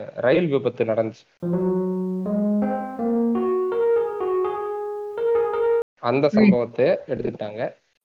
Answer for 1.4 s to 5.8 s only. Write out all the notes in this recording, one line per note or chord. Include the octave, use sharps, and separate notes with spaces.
F3
F#3
G#3
C4
A#3
F#4
A#4
G#4
F#4
G#4
A#4
G#4
A#4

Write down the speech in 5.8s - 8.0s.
அந்த சம்பவத்தை எடுத்துக்கிட்டாங்க.